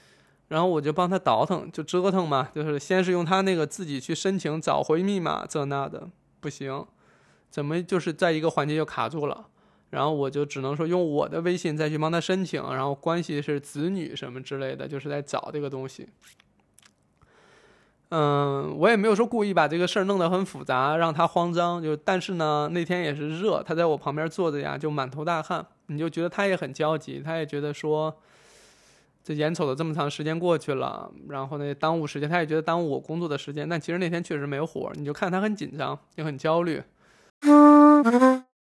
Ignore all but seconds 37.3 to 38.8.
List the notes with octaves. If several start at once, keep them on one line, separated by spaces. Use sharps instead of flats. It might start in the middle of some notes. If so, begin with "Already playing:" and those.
D4
A#3
B3
C4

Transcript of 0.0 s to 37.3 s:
然后我就帮他倒腾，就折腾嘛，就是先是用他那个自己去申请找回密码，这那的不行，怎么就是在一个环节就卡住了？然后我就只能说用我的微信再去帮他申请，然后关系是子女什么之类的，就是在找这个东西。嗯，我也没有说故意把这个事儿弄得很复杂，让他慌张。就但是呢，那天也是热，他在我旁边坐着呀，就满头大汗。你就觉得他也很焦急，他也觉得说，这眼瞅着这么长时间过去了，然后呢耽误时间，他也觉得耽误我工作的时间。但其实那天确实没有火，你就看他很紧张，也很焦虑。